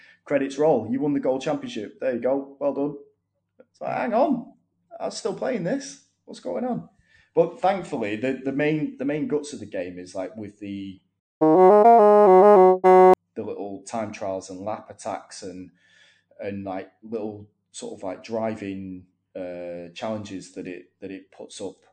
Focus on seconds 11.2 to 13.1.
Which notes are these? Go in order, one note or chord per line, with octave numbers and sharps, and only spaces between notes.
D#3
F#3
G#3
A#3
G#3
F#3
G#3
F#3
F#3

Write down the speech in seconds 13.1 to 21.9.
the little time trials and lap attacks and and like little sort of like driving uh, challenges that it that it puts up